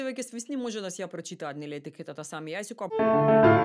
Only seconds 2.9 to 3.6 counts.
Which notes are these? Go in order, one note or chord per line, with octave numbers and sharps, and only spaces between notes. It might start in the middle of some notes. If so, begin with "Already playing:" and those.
Already playing: A4
A3
D3
A3
A2 F4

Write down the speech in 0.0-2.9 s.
веќе свесни може да си ја прочитаат нели етикетата сами. Јас кога